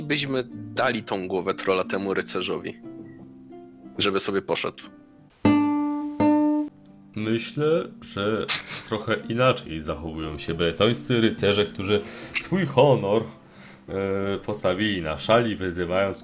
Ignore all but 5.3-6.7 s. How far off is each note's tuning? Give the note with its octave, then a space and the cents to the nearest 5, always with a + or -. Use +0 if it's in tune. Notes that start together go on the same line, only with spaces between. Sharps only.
D4 +0
D4 +35